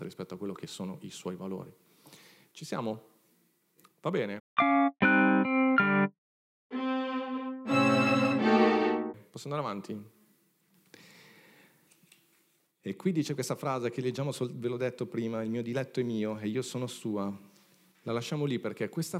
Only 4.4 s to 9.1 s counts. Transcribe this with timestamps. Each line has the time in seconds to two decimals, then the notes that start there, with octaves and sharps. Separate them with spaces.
4.59 C#4 F5 D6
5.02 G3 C4 D#4 F#6
5.45 C4
5.78 D3 G3 F6
6.74 C4
7.66 A2 C3 C#4 C5 E6
8.40 A3 A#3 D#4 F#4 G4 A4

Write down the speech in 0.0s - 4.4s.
rispetto a quello che sono i suoi valori. Ci siamo? Va bene?